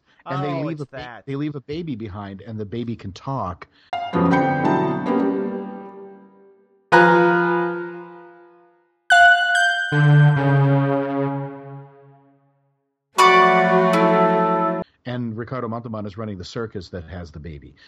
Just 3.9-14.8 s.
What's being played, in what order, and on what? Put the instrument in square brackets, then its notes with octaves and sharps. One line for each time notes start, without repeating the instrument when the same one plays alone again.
[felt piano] F5
F2 C3 F3 F#3 B3 C#4
D3 C4 G5 B5 G6 C#7
B2 D3 F#3 E4 A5 A#5
A#3 B3 C#4 G4
G3
[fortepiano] F3 F4 B4 G#5 A#5 F#6
[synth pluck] F5 F#6
G6
[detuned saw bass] D3
C#3
[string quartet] F3 F#3 A3 [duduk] F#4 [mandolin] D5 B5 C#6
[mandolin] E4 [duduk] A4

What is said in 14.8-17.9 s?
And Ricardo Montalban is running the circus that has the baby.